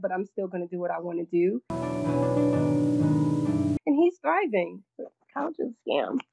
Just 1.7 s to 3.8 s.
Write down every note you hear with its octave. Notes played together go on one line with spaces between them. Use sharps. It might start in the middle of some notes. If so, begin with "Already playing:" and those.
Already playing: E2 B2 F#3 B3 E4
D4
E2 B2 F#3 B3 C#4
D4
D4
G#2 D#3 G#3 B3 D4
G#2 D#3 G#3 B3
G2 E3 G3 D4